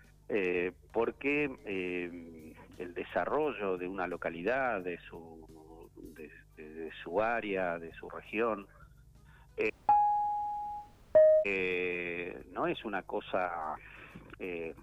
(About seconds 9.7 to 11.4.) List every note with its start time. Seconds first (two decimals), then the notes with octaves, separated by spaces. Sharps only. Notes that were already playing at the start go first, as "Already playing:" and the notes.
9.89 G#5
11.15 D#5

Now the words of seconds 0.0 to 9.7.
eh, porque eh, el desarrollo de una localidad, de su, de, su área, de su región,